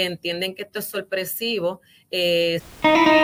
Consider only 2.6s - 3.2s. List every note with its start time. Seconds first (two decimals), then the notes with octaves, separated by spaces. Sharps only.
2.84 D#4
2.95 E4
3.06 D#4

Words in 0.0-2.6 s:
entienden que esto es sorpresivo, eh,